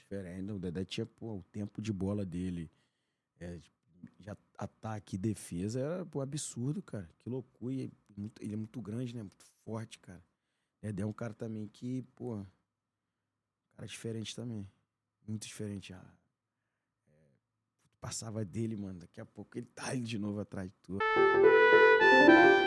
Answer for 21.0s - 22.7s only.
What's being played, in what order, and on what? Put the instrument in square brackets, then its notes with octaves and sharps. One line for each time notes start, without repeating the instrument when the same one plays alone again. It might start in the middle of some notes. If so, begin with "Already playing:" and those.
Already playing: [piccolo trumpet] A4
[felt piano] G4
G4
[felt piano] A4 [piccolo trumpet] B4
[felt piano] A4
[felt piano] G4 [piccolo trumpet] A5
[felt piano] C4
D4
[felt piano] E4 [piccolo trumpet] G5
[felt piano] F4
G4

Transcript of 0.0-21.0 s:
diferente. O Dedé tinha, pô, o tempo de bola dele. É, já ataque e defesa era pô, absurdo, cara. Que loucura. E muito- ele é muito grande, né? Muito forte, cara. Dedé é um cara também que, pô. Cara diferente também. Muito diferente. Ah, é, passava dele, mano. Daqui a pouco ele tá de novo atrás de tu.